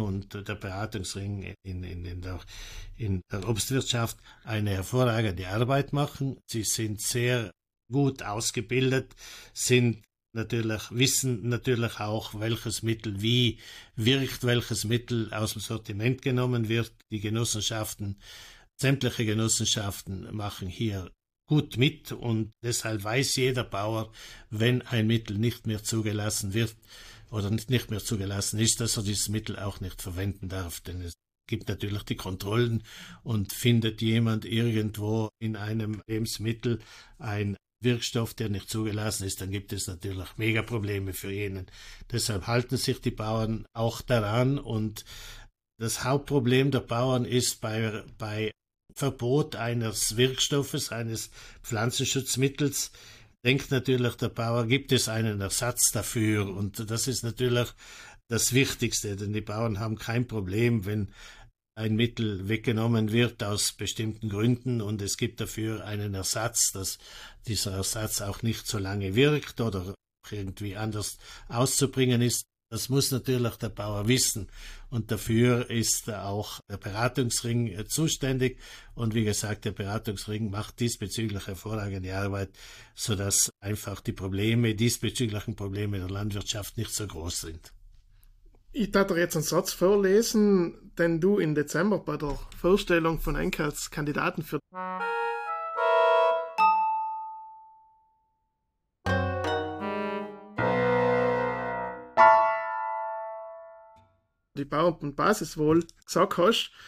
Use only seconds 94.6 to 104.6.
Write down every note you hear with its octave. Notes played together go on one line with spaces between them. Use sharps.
F#3
A#4 G#5
E5
A#4 B4 C#5 E5
A5 D#6
F#2 C4 F#4 C5 C#5
D#3 F#5
G3 G#3
B1 B3 C5
E5 A5 B5 C#6 F6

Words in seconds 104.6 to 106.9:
die Bauern- und Basiswohl gesagt hast.